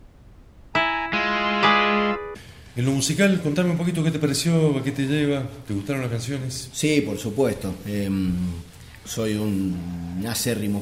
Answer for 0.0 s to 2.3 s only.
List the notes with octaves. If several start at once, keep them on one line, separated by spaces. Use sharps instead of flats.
E4 G#5 A#5
G#3 F4 F5 E6
G#4 B4 D5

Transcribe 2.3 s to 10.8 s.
En lo musical, contame un poquito qué te pareció, a qué te lleva, ¿te gustaron las canciones? Sí, por supuesto. Em, soy un acérrimo